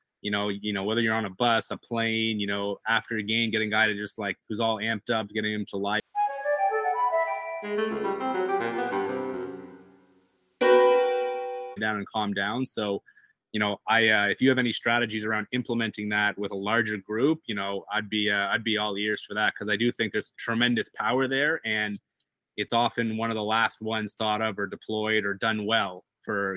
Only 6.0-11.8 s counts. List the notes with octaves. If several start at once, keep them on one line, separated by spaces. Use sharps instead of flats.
G#5
C#5
D5
G5
A4
F#5
B5
E5
G5
G#3
A3
C#2
G3
C4
F#3
G4
A#2
B3
G2
C3
F#2
F#4 A#4 B4 G5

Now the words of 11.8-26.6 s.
down and calm down. So, you know, I uh, if you have any strategies around implementing that with a larger group, you know, I'd be uh, I'd be all ears for that because I do think there's tremendous power there and it's often one of the last ones thought of or deployed or done well for